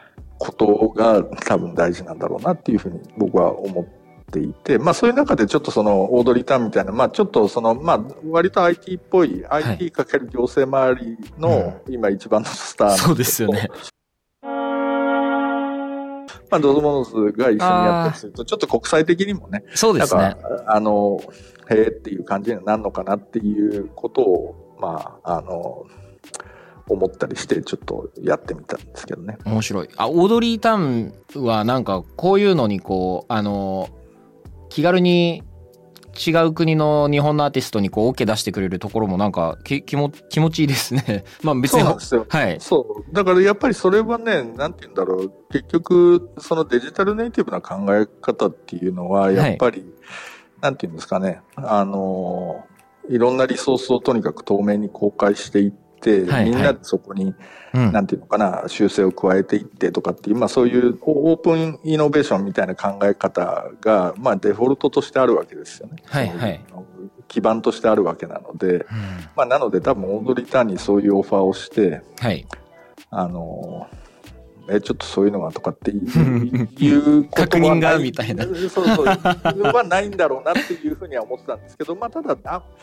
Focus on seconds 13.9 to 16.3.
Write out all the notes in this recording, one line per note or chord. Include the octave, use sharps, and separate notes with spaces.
A#3 C#4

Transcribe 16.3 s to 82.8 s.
まあ、ドズモノスが一緒にやったりすると、ちょっと国際的にもね、そうですねなんか。、あの、へえっていう感じになるのかなっていうことを、まあ、あの、思ったりして、ちょっとやってみたんですけどね。面白い。あ、オードリー・タウンはなんかこういうのにこう、あの、気軽に 違う国の日本のアーティストにこう OK 出してくれるところもなんかき気も気持ちいいですね。まあ別にそうなんですよ。はいそう。だからやっぱりそれはね、なんて言うんだろう。結局、そのデジタルネイティブな考え方っていうのは、やっぱり、なんて言うんですかね。あの、いろんなリソースをとにかく透明に公開していって、はいはいみんなでそこに、うんなんていうのかな、修正を加えていってとかっていう、まあそういうオープンイノベーションみたいな考え方が、まあデフォルトとしてあるわけですよね。はいはい基盤としてあるわけなので、うんまあなので多分オードリー・ターンにそういうオファーをして、はい。あの、え、ちょっとそういうのはとかっていういうことは確認がみたいな。そうそう。はないんだろうなっていうふうには思ってたんですけど、まあただ、あ